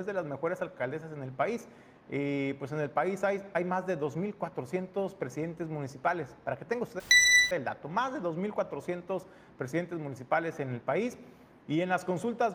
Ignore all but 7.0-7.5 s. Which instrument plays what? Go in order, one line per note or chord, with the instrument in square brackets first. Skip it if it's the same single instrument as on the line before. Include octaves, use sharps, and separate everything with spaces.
[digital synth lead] B6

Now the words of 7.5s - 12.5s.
el dato, más de 2.400 presidentes municipales en el país. Y en las consultas